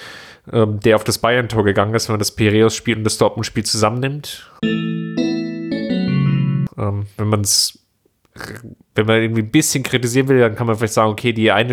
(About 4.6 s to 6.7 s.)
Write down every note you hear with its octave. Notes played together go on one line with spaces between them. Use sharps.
E3 A3
B3 E4
A3 C#4
F#3 B3
C#3 F#3
B2 E3